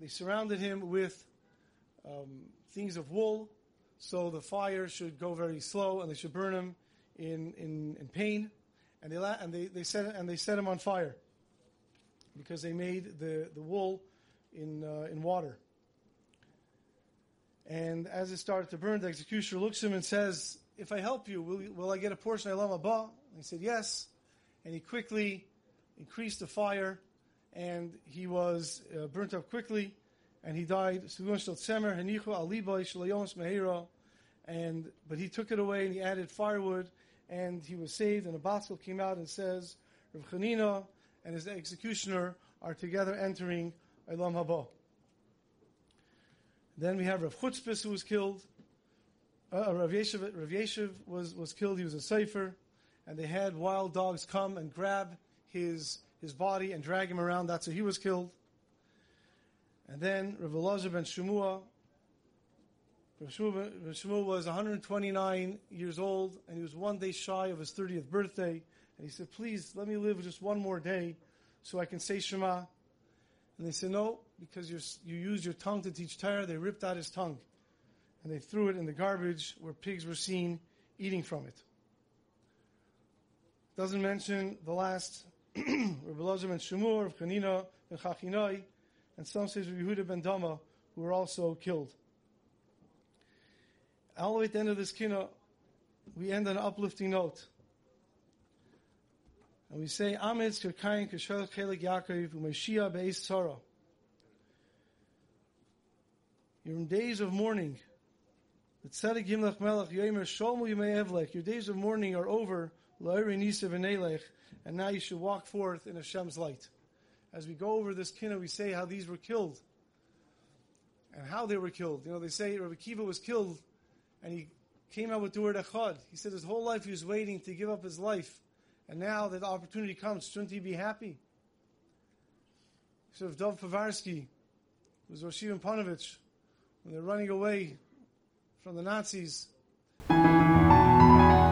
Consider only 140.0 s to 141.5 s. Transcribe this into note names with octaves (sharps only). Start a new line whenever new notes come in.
E3 G#5
E3
E3
E2
B2 A5
B2
E2 B5
B5
E2
G#5
F#5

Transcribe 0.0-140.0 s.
They surrounded him with um, things of wool, so the fire should go very slow, and they should burn him in in, in pain. And they and they, they set and they set him on fire because they made the, the wool in uh, in water. And as it started to burn, the executioner looks at him and says, if I help you, will, will I get a portion of Olam Haba? And he said, yes. And he quickly increased the fire, and he was uh, burnt up quickly, and he died. And but he took it away and he added firewood, and he was saved. And the Bas Kol came out and says, Rav Chanina and his executioner are together entering Olam Haba. Then we have Rav Chutzpis who was killed uh, Rav, Yeshiv, Rav was, was killed. He was a sefer, and they had wild dogs come and grab his his body and drag him around. That's how he was killed. And then Rav Elazar ben Shemua. Rav Shemua was 129 years old, and he was one day shy of his 30th birthday. And he said, "Please let me live just one more day, so I can say Shema." And they said, "No, because you use your tongue to teach Torah." They ripped out his tongue and they threw it in the garbage where pigs were seen eating from it. Doesn't mention the last Rabbi Elazar ben Shemur, of Chanina ben Chachinai, and some Rabbi Yehuda ben Dama, who were also killed. All the way at the end of this kina, we end on an uplifting note. And we say, Amitz Kirkayin Kishel Chelik Yaakov Umeshia Be'ez Tzara. You're in days of mourning. The tzedek yimlech melech yomer shomu yimei Your days of mourning are over. And now you should walk forth in Hashem's light. As we go over this kina, we say how these were killed. And how they were killed. You know, they say Rabbi Kiva was killed and he came out with word echad. He said his whole life he was waiting to give up his life. And now that the opportunity comes, shouldn't he be happy? So if Dov Povarsky was Rosh Ponevezh, when they're running away from the Nazis.